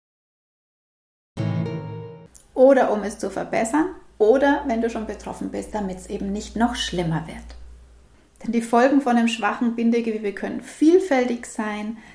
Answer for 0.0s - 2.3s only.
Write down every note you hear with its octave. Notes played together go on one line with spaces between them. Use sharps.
A2 C3 D#3 E3
A#4